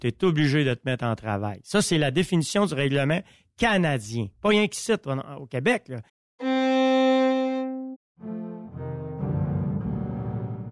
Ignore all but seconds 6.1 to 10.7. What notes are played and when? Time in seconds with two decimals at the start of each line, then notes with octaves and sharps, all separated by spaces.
6.42 C4 C5
8.21 F3 A3
8.71 F2 C3 D#3
9.20 F#1 C2 G2 D3 F3 G3
9.81 A1 D2 B2 F#3 G3 A#3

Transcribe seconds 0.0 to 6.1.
Tu es obligé de te mettre en travail. Ça, c'est la définition du règlement canadien. Pas rien qui cite au Québec.